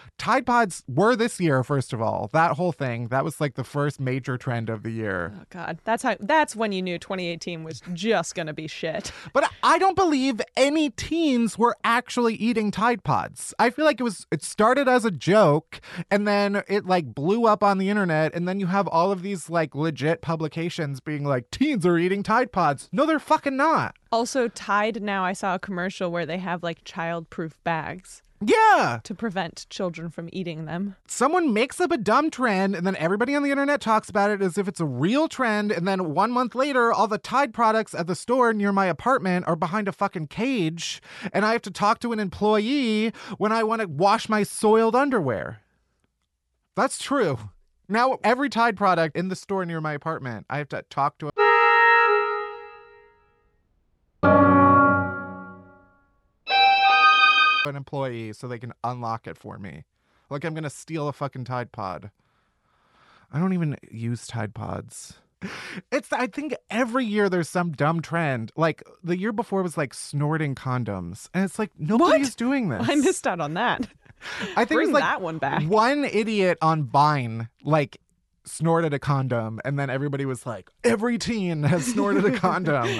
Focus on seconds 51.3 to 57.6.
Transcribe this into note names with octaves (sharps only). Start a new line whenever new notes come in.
G#4 A#4 E6
G2 B2 F#3 C#4 D5
G5 E6
D#6 G6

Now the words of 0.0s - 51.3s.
Tide Pods were this year, first of all. That whole thing, that was like the first major trend of the year. Oh God, that's how. That's when you knew 2018 was just gonna be shit. But I don't believe any teens were actually eating Tide Pods. I feel like it was it started as a joke and then it like blew up on the internet and then you have all of these like legit publications being like teens are eating Tide Pods. No, they're fucking not. Also, Tide now I saw a commercial where they have like child-proof bags Yeah. to prevent children from eating them. Someone makes up a dumb trend and then everybody on the internet talks about it as if it's a real trend and then 1 month later all the Tide products at the store near my apartment are behind a fucking cage and I have to talk to an employee when I want to wash my soiled underwear. That's true. Now, every Tide product in the store near my apartment, I have to talk to